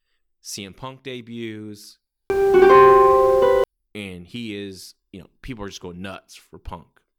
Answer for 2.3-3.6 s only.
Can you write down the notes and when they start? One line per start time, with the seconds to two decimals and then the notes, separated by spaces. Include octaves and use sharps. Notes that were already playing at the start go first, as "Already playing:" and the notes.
Already playing: G4
2.54 F#4
2.62 G4
2.69 C5
3.42 B4